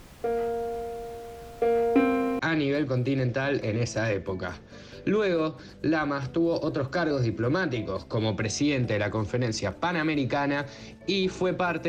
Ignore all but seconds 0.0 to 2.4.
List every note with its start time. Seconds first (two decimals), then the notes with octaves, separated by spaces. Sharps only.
0.24 A#3
1.62 A#3
1.96 C4